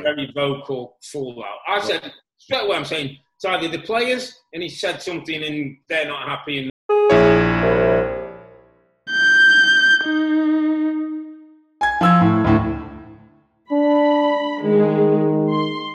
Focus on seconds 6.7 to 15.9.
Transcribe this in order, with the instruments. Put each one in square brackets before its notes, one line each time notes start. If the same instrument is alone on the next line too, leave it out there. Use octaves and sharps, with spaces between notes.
[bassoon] G#4
[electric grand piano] A#1 E4 C#5
[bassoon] C2
[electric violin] G6
D#4
[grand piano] G#5 G#6
F3 E6 G#6
A2
D2 A2
[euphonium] D4 [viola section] B5
[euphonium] D#3 [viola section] G#3
[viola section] C6